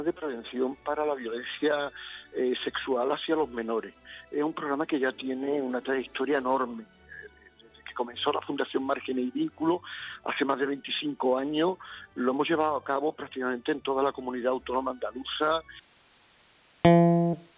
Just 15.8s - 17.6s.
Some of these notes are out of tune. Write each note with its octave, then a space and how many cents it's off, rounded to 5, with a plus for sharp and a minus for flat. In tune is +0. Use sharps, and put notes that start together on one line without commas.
F3 -45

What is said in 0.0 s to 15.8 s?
de prevención para la violencia eh, sexual hacia los menores. Es un programa que ya tiene una trayectoria enorme. Desde que comenzó la Fundación Márgenes y Vínculos, hace más de 25 años, lo hemos llevado a cabo prácticamente en toda la comunidad autónoma andaluza,